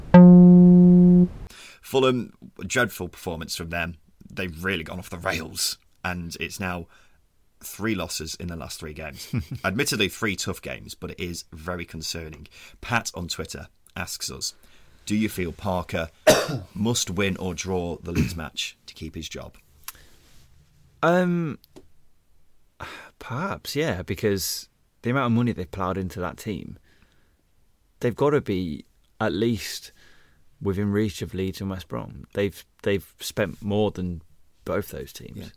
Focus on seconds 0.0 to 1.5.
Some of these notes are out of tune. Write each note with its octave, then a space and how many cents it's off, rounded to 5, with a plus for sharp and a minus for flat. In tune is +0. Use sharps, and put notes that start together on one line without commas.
F3 +35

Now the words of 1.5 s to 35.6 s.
Fulham, dreadful performance from them. They've really gone off the rails, and it's now three losses in the last three games. Admittedly, three tough games, but it is very concerning. Pat on Twitter asks us Do you feel Parker must win or draw the Leeds match to keep his job? Um, perhaps, yeah, because the amount of money they've ploughed into that team, they've got to be at least within reach of Leeds and West Brom. They've they've spent more than both those teams. Yeah.